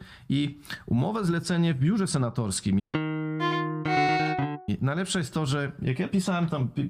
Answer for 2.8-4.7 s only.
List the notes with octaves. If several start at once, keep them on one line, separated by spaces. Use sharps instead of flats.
D#3
F4
D#3 F#4
D3
D#3
D#3
C#3
D3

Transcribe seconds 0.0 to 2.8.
i umowę zlecenie w biurze senatorskim.